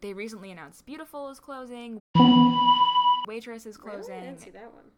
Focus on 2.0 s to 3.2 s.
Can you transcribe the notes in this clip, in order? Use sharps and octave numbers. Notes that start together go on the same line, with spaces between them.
E3 B3 B5